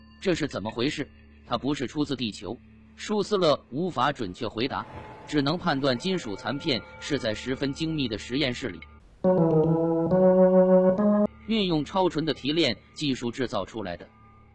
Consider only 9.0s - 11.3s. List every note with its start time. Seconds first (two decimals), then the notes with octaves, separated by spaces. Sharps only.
9.24 F#3
9.38 E3
9.51 D#3
9.64 E3
10.11 F#3
10.98 G#3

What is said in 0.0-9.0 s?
这是怎么回事？它不是出自地球？舒斯勒无法准确回答，只能判断金属残片是在十分精密的实验室里，